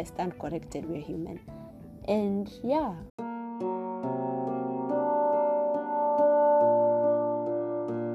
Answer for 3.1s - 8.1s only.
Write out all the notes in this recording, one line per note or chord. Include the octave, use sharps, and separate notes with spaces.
A#3
F#3
C3
A#3
D4
A#3
D4
D4
A#2
D4
A#2
A#2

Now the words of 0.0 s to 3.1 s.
stand corrected we're human. And yeah